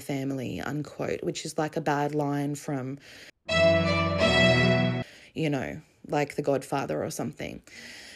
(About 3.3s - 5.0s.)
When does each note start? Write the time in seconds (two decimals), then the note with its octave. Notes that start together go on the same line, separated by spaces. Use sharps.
3.49 F#2 E3 E5
3.85 D5
4.20 E2 B2 F#3 E5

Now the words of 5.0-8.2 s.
you know, like The Godfather or something.